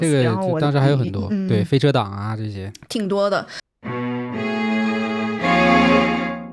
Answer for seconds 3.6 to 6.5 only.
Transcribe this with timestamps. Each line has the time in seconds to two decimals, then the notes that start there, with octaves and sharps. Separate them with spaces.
3.83 B2
4.33 A2 G#4
5.41 D#2 F3 C4 G#4 C#5 F5